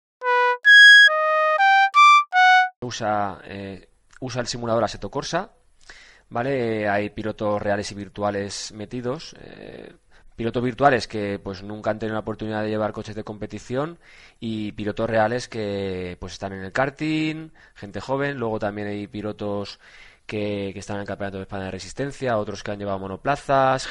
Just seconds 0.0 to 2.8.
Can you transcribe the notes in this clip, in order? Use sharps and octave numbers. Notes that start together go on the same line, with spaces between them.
B4
G#6
D#5
G5
D6
F#5